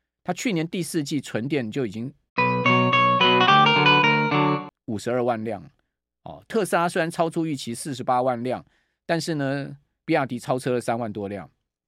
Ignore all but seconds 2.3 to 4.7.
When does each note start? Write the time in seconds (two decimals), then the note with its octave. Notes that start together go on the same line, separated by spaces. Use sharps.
2.38 B1 B4
2.65 B2 F#3 C#5
2.93 B1 C#5
3.21 B2 F#3 B4
3.41 F#4
3.48 D2 G4
3.66 A#4
3.76 D3 F#3
3.86 B4
4.03 D2 A#4
4.31 D3 F#3 D4